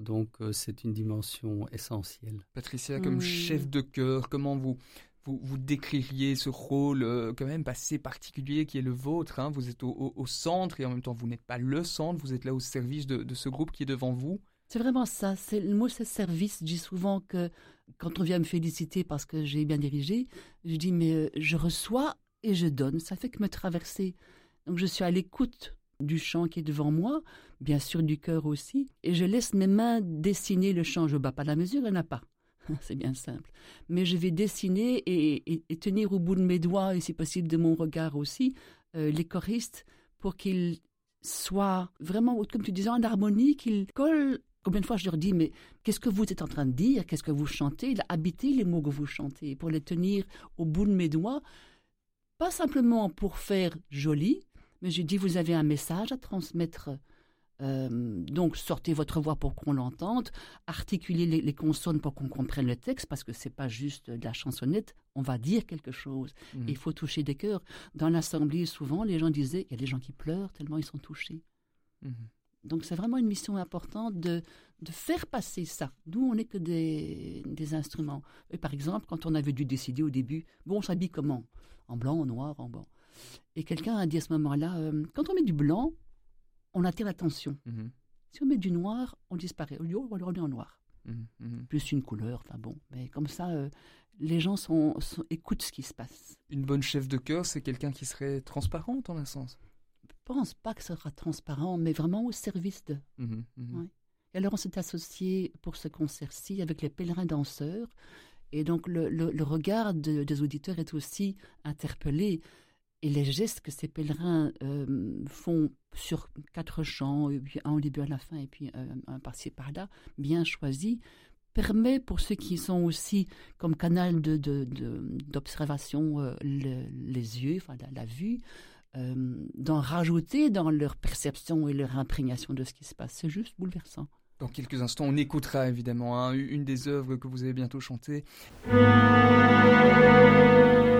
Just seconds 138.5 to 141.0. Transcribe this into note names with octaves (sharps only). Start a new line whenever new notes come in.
G#1 A#3 B3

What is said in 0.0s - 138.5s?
Donc, euh, c'est une dimension essentielle. Patricia, comme chef de chœur, comment vous, vous, vous décririez ce rôle euh, quand même assez particulier qui est le vôtre hein? Vous êtes au, centre et en même temps vous n'êtes pas le centre, vous êtes là au service de ce groupe qui est devant vous. C'est vraiment ça. C'est le mot, c'est service. Je dis souvent que quand on vient me féliciter parce que j'ai bien dirigé, je dis mais euh, je reçois et je donne. Ça fait que me traverser. Donc je suis à l'écoute du chant qui est devant moi, bien sûr du cœur aussi, et je laisse mes mains dessiner le chant. Je bats pas la mesure, il n'y en a pas. C'est bien simple. Mais je vais dessiner et, tenir au bout de mes doigts, et si possible de mon regard aussi, euh, les choristes pour qu'ils soient vraiment, comme tu disais, en harmonie, qu'ils collent Combien de fois je leur dis, mais qu'est-ce que vous êtes en train de dire? Qu'est-ce que vous chantez? Habitez les mots que vous chantez pour les tenir au bout de mes doigts. Pas simplement pour faire joli, mais je dis, vous avez un message à transmettre. Euh, donc sortez votre voix pour qu'on l'entende, articulez les, consonnes pour qu'on comprenne le texte, parce que c'est pas juste de la chansonnette, on va dire quelque chose. Mmh. Il faut toucher des cœurs. Dans l'assemblée, souvent, les gens disaient, il y a des gens qui pleurent tellement ils sont touchés. Mmh. Donc c'est vraiment une mission importante de, de faire passer ça. Nous, on n'est que des, des instruments. Et par exemple, quand on avait dû décider au début, bon, on s'habille comment? En blanc, en noir, en blanc. Et quelqu'un a dit à ce moment-là, euh, quand on met du blanc, on attire l'attention. Mhm. Si on met du noir, on disparaît. Au lieu, on le remet en noir. Mhm. Mhm. Plus une couleur, enfin bon. Mais comme ça, euh, les gens sont, sont- écoutent ce qui se passe. Une bonne chef de chœur, c'est quelqu'un qui serait transparente en un sens? Je pense pas que ce sera transparent, mais vraiment au service de. Mhm. Mhm. Ouais. Et alors, on s'est associé pour ce concert-ci avec les pèlerins danseurs. Et donc, le, le- le regard de- des auditeurs est aussi interpellé. Et les gestes que ces pèlerins euh, font sur quatre chants, un au début, à la fin, et puis euh, un par-ci, par-là, bien choisi, permet pour ceux qui sont aussi comme canal de, de- de- d'observation euh, le- les yeux, enfin la, la vue, euh, d'en rajouter dans leur perception et leur imprégnation de ce qui se passe. C'est juste bouleversant. Dans quelques instants, on écoutera évidemment hein, une des œuvres que vous avez bientôt chantées.